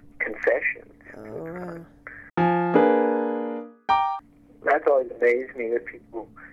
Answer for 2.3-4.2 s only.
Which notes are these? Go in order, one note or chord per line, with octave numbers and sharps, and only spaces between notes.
F3 G#5
A#3 D4 G#4 B4
G5 A#5 D6